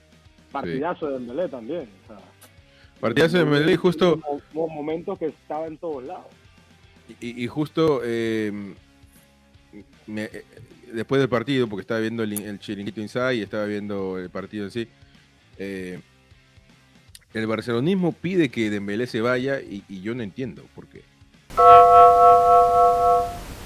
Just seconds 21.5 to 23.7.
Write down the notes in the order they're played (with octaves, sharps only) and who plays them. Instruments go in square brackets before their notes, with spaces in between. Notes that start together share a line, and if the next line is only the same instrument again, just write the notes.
[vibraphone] B4 F5 C#6 E6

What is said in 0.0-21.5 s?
Partidazo de Dembélé también. Partidazo de Dembélé justo... Hubo momentos que estaba en todos lados. Y, justo eh, eh, después del partido, porque estaba viendo el, chiringuito Inside y estaba viendo el partido en sí, eh, el barcelonismo pide que Dembélé se vaya y, yo no entiendo por qué.